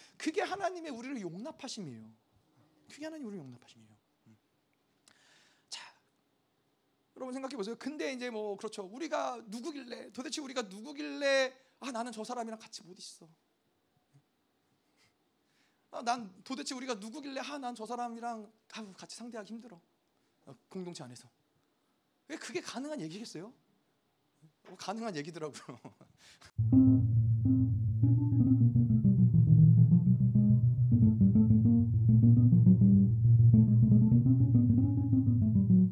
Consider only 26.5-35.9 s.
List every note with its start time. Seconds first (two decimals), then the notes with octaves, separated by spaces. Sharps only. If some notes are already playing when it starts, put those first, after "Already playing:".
26.58 A2
26.72 A2 C4
26.87 A2
27.01 A2
27.16 A2
27.30 A2
27.45 A2 C4
27.60 A2
27.73 A2
27.88 A2
28.02 A#2 C#4
28.16 A#2 D4
28.31 A#2 C#4
28.40 B3
28.45 A#2 C4
28.60 B2 A#3
28.74 B2 A#3
28.90 B2 A3
29.03 B2 G3
29.18 A#2 F#3
29.33 A#2 E3
29.47 A#2 D#3
29.58 D#3
29.63 A#2 E3
29.77 B2 E3
29.90 B2 F3
30.06 B2 F#3
30.20 B2 G3
30.34 B2 G#3
30.49 B2
30.63 B2
30.77 B2
30.92 A2 A#3
31.02 A3
31.06 A2
31.21 A2 G3
31.35 A2 A3
31.50 A2 A3
31.64 A2 A#3
31.80 A2
31.93 A2
32.08 A#2 A3
32.23 A#2 A#3
32.37 A#2 B3
32.51 A#2 F3
32.66 A2 F#3
32.81 A2 G3
32.95 A2
33.10 A2
33.24 A#2
33.39 A#2
33.53 A#2 A3
33.67 A#2 G#3
33.82 B2 A3
33.91 G#3
33.96 B2
34.02 A3
34.11 B2 A#3
34.25 B2 C4
34.40 A2 C#4
34.54 A2 B3
34.69 A2 A#3
34.78 C4
34.83 A2 C#4
34.97 A2 C#4
35.12 A2 C4
35.27 A2 B3
35.41 A2 A3
35.55 A2 G3
35.70 A2 F#3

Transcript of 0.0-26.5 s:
그게 하나님의 우리를 용납하심이에요. 그게 하나님 우리를 용납하심이에요. 음. 자, 여러분 생각해 보세요. 근데 이제 뭐 그렇죠. 우리가 누구길래 도대체 우리가 누구길래 아 나는 저 사람이랑 같이 못 있어. 아, 난 도대체 우리가 누구길래 아, 난 저 사람이랑 같이 상대하기 힘들어. 어, 공동체 안에서. 왜 그게 가능한 얘기겠어요? 어, 가능한 얘기더라고요.